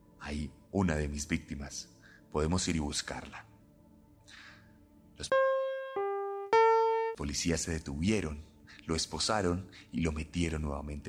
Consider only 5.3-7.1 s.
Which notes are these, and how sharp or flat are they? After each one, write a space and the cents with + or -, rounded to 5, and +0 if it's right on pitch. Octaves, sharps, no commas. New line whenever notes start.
C5 +30
G4 +25
A4 +40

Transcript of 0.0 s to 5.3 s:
hay una de mis víctimas. Podemos ir y buscarla. Los